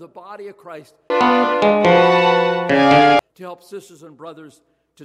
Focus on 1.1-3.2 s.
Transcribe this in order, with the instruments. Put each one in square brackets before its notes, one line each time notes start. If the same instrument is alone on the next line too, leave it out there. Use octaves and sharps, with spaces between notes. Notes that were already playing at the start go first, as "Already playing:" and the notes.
Already playing: [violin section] D4 F4 B4
[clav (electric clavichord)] B3
G#3
[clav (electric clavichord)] F3 [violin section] F#4 B4 F#5 A5
[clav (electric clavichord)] C#3 [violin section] G#4 D5 F5 G#5
[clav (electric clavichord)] D3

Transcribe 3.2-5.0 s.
to help sisters and brothers to